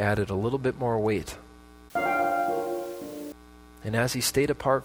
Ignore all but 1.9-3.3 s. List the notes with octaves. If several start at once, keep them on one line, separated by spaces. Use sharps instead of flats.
D4 F4 C#5 F5
G5
F5
F4 A#4 C#5
D4 A4 C#5